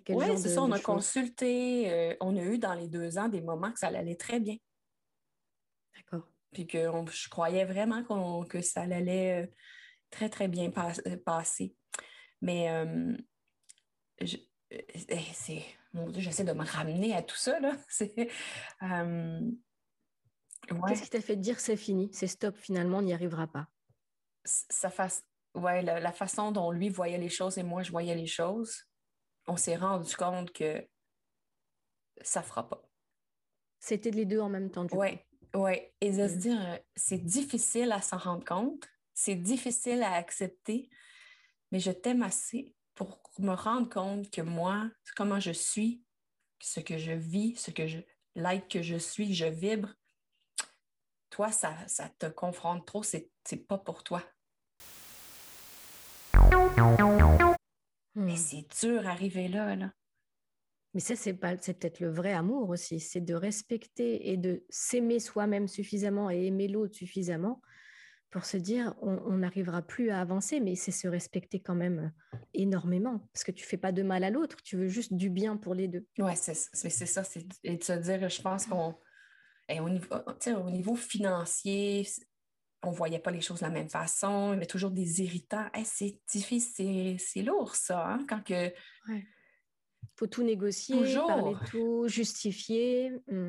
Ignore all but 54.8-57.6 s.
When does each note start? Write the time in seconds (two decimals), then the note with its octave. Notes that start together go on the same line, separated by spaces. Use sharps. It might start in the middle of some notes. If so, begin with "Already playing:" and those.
56.34 F#1
56.52 F#4
56.77 A#2
56.99 G#3
57.19 D#2
57.40 F4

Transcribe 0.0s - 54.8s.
quel Oui, c'est ça. On a consulté. Euh, on a eu dans les deux ans des moments que ça allait très bien. D'accord. Puis que je croyais vraiment que ça allait très, très bien passer. Mais je, euh, eh, c'est mon Dieu, j'essaie de me ramener à tout ça. Là. Euh, Qu'est-ce qui t'a fait dire c'est fini, c'est stop, finalement, on n'y arrivera pas? Sa face, ouais, la, façon dont lui voyait les choses et moi je voyais les choses, on s'est rendu compte que ça fera pas. C'était les deux en même temps. Oui, ouais. Et de se mm. dire, c'est difficile à s'en rendre compte, c'est difficile à accepter, mais je t'aime assez pour me rendre compte que moi, comment je suis, ce que je vis, ce que je, l'être que je suis, je vibre, toi, ça, ça te confronte trop, c'est, pas pour toi.